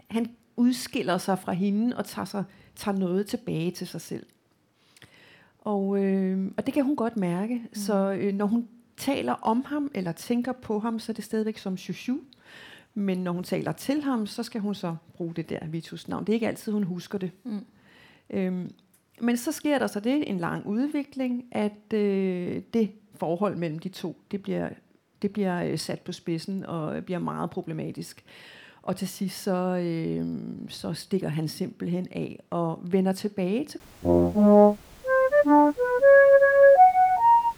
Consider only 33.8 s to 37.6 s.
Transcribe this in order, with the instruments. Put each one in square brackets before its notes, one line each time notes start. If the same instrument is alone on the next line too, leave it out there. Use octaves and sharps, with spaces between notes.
[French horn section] F2
G#3
[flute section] C5
D5
D4
B4
C#5
C#5
F#5
A#5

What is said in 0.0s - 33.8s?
han udskiller sig fra hende og tager, sig, tager noget tilbage til sig selv. Og, øh, og det kan hun godt mærke. Mm. Så øh, når hun taler om ham, eller tænker på ham, så er det stadigvæk som Shushu. Men når hun taler til ham, så skal hun så bruge det der Vitus navn. Det er ikke altid, hun husker det. Mm. Øhm, men så sker der så det, en lang udvikling, at øh, det forhold mellem de to, det bliver det bliver øh, sat på spidsen og bliver meget problematisk. Og til sidst så, øh, så stikker han simpelthen af og vender tilbage til